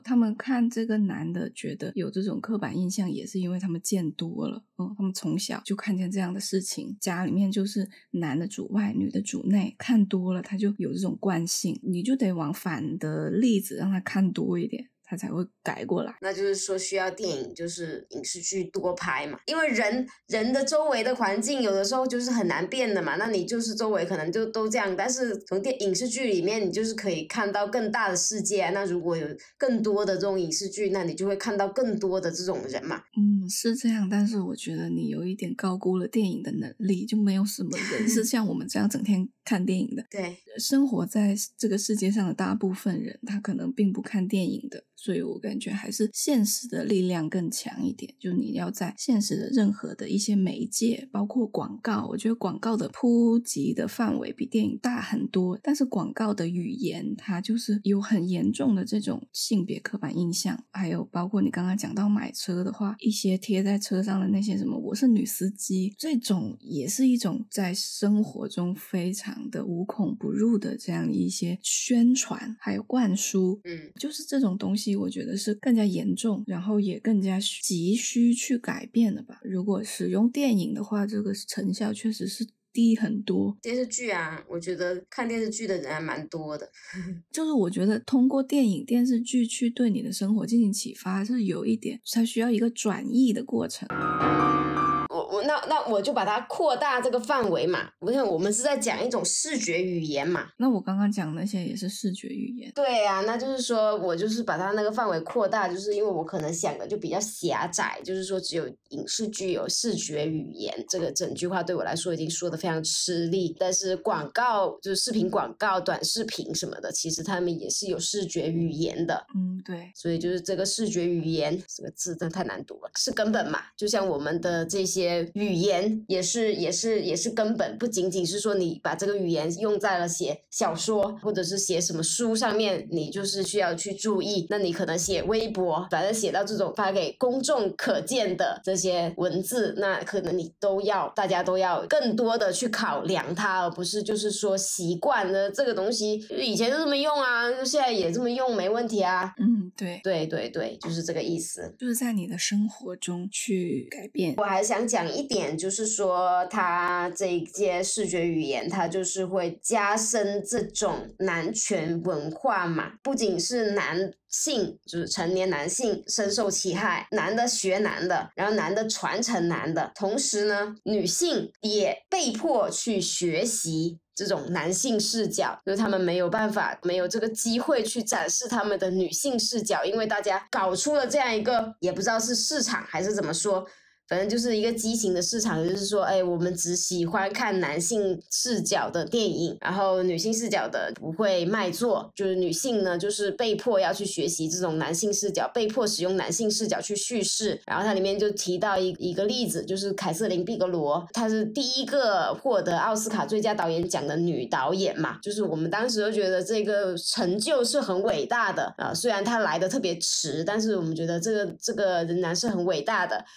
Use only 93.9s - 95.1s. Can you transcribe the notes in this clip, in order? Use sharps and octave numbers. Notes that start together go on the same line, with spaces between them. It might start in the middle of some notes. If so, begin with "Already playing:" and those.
Already playing: D#2 D3 F#3 B3 E6 F6
D#6
D#2 D3 F#3 B3 D#6
D6
D6